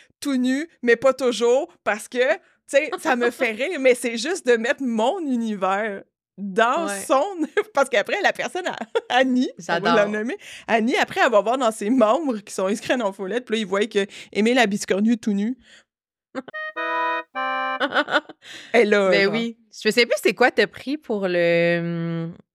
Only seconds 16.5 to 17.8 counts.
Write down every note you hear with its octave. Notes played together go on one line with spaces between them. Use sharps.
D#5
E4 B4 D#5 D#6
C4 D5 G5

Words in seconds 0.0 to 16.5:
tout nu, mais pas toujours, parce que, tu sais, ça me fait rire, mais c'est juste de mettre mon univers dans Ouais. son... Parce qu'après, la personne, a- Annie, on va la nommer, Annie, après, elle va voir dans ses membres qui sont inscrits à l'infolette, puis là, ils voient que aimer la biscornue tout nu,